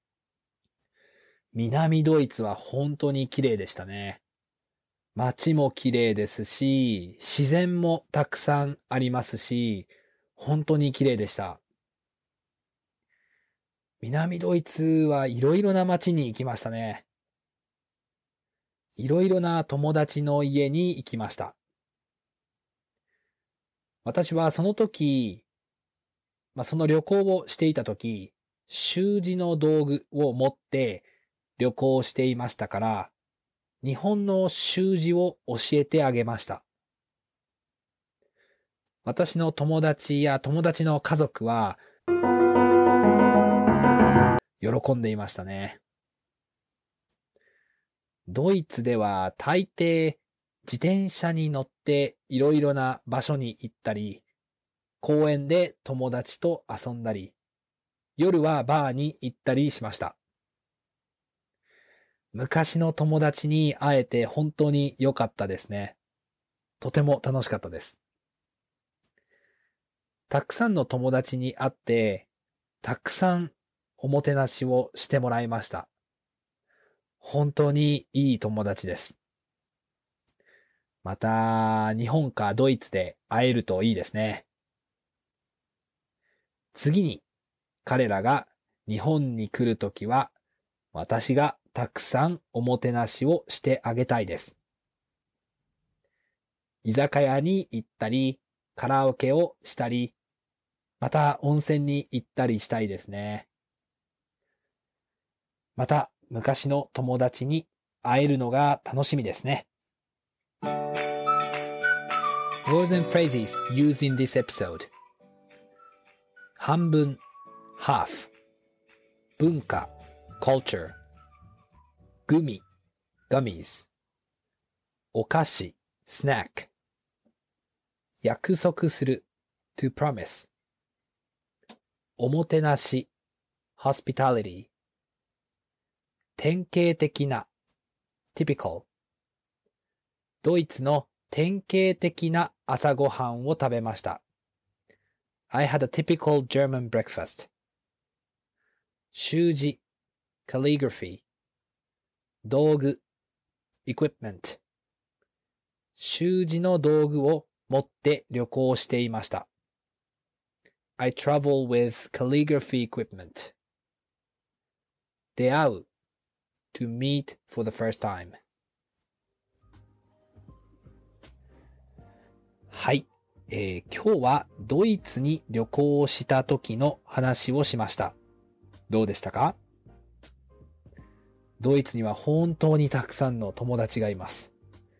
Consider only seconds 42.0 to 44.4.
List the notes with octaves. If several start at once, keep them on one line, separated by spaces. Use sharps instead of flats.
F4
B3
F4
B3
F4
B3
G#3
B3
G#3
B3
C#2
B3
C#2
B2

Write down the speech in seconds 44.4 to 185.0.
喜んでいましたね。ドイツでは大抵自転車に乗っていろいろな場所に行ったり、公園で友達と遊んだり、夜はバーに行ったりしました。昔の友達に会えて本当に良かったですね。とても楽しかったです。たくさんの友達に会って、たくさんおもてなしをしてもらいました。本当にいい友達です。また、日本かドイツで会えるといいですね。次に、彼らが日本に来るときは、私がたくさんおもてなしをしてあげたいです。居酒屋に行ったり、カラオケをしたり、また温泉に行ったりしたいですね。また、昔の友達に会えるのが楽しみですね。Words and phrases used in this episode 半分 half 文化 culture グミ gummies お菓子、snack。約束する、to promise。おもてなし、hospitality。典型的な、typical。ドイツの典型的な朝ごはんを食べました。I had a typical German breakfast. 習字、calligraphy。道具、equipment。習字の道具を持って旅行していました。I travel with calligraphy equipment. 出会う to meet for the first time. はい、えー、今日はドイツに旅行した時の話をしました。どうでしたかドイツには本当にたくさんの友達がいます。